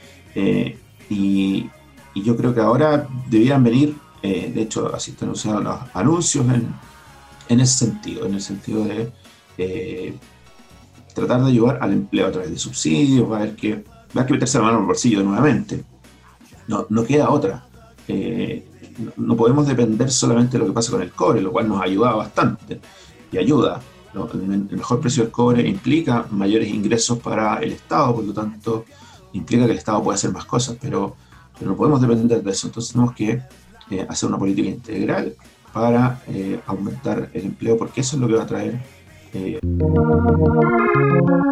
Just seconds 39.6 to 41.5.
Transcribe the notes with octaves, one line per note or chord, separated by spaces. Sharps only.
F2
D#3
A#3
F2
D#3
A#3
F4
G#4
C#3
F3
C#4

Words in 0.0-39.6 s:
Eh, y, yo creo que ahora debieran venir, eh, de hecho, así están anunciados los anuncios en, en, ese sentido, en el sentido de tratar de ayudar al empleo a través de subsidios, a haber a que meterse la mano en el bolsillo nuevamente. No, no queda otra. Eh, no, podemos depender solamente de lo que pasa con el cobre, lo cual nos ha ayudado bastante y ayuda. El mejor precio del cobre implica mayores ingresos para el Estado, por lo tanto, implica que el Estado puede hacer más cosas, pero, no podemos depender de eso. Entonces tenemos que eh, hacer una política integral para eh, aumentar el empleo, porque eso es lo que va a traer